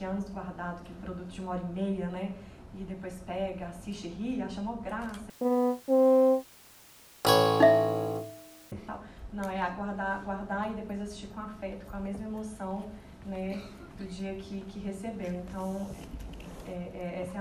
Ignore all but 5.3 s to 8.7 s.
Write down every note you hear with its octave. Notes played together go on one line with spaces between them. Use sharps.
B3
C4
A1 B4 C#5
D#4 E5